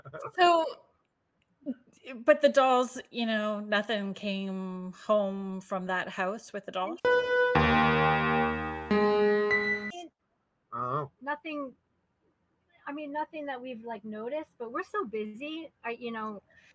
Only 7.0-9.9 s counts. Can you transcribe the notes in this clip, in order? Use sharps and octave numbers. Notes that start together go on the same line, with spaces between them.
B4
D#2
G#3
B6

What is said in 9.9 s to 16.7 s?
I mean, oh. Nothing I mean, nothing that we've like noticed, but we're so busy. I, you know,